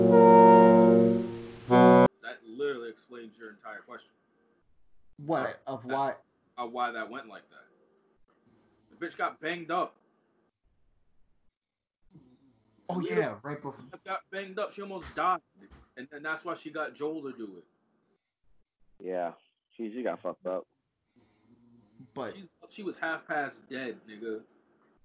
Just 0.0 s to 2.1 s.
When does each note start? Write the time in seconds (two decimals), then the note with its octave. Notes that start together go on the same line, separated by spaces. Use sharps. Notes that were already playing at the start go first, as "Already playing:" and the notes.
Already playing: A#2 F#3
0.11 A#4
1.69 B2 F#3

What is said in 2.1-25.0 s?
That literally explains your entire question What of why? of why that went like that. The bitch got banged up. Oh yeah, right before. She got banged up. She almost died, and, and that's why she got Joel to do it. Yeah. She, she got fucked up. But She's, she was half past dead, nigga.